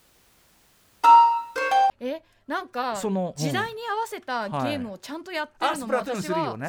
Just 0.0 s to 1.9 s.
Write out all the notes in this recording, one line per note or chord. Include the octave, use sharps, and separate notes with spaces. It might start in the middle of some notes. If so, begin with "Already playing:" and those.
A#5 E6
C5 C#5
G5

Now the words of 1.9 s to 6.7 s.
えなんかそのうん。時代に合わせたゲームをちゃんとやってるのも私は3をね。